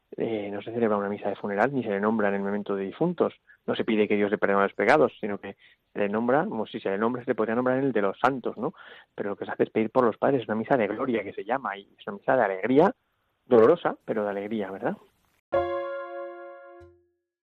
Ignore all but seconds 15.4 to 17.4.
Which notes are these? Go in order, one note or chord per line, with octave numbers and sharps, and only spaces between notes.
F4 C#5 F5 C6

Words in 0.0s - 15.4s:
eh, no se celebra una misa de funeral ni se le nombra en el momento de difuntos. No se pide que Dios le perdone los pecados, sino que se le nombra, como si se le nombra, se le podría nombrar en el de los santos, ¿no? Pero lo que se hace es pedir por los padres, es una misa de gloria que se llama, y es una misa de alegría, dolorosa, pero de alegría, ¿verdad?